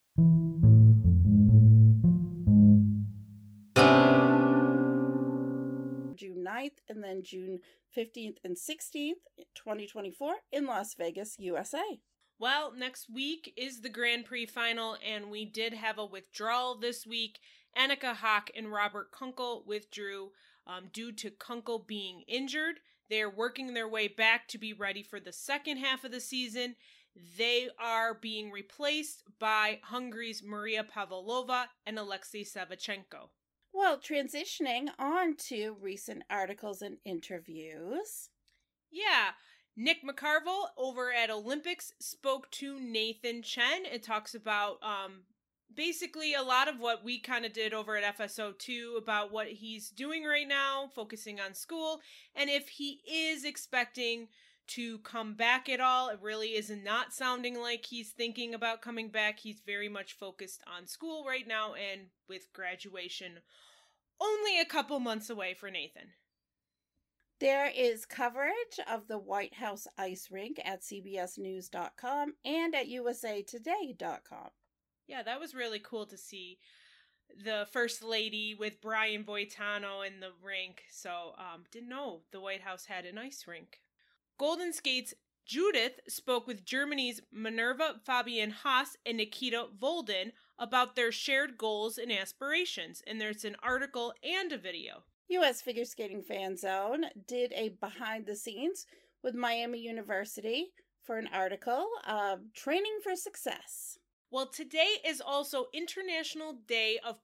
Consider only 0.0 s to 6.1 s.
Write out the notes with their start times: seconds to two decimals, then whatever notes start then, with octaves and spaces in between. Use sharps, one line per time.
0.18 E3
0.63 A2
1.04 F2
1.25 G#2
1.48 A2
2.04 F3
2.47 G#2
3.76 C3 B3 C#4 D4